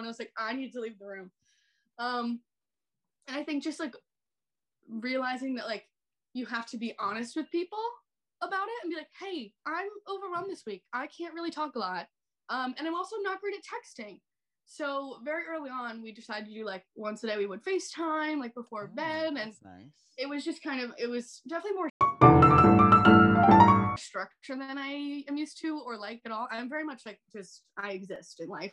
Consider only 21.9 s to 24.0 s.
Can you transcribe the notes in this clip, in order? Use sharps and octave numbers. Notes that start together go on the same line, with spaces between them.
C#6
F1 E2 D3 D6
E6
D6
E6
A1 G2 E3 A3
D6
E6
A1 G2 E3 A3 F6
F5
G5
A1 G2 E3 A3 A5
A#5
C#6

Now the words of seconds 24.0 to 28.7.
structure than I am used to or like at all. I'm very much like just I exist in life.